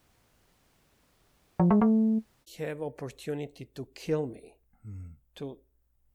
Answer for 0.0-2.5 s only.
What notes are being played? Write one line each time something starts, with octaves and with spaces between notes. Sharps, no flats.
F3
G#3
A3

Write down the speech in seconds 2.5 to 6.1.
have opportunity to kill me, mm. to,